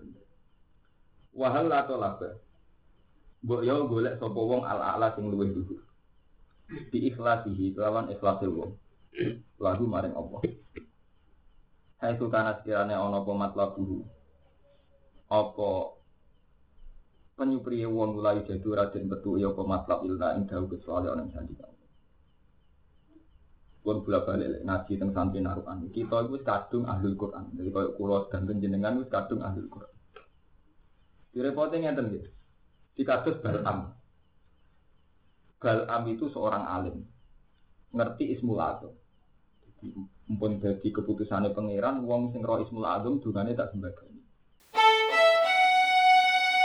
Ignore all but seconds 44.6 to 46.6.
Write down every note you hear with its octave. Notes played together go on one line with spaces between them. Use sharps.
A4
E5
F#5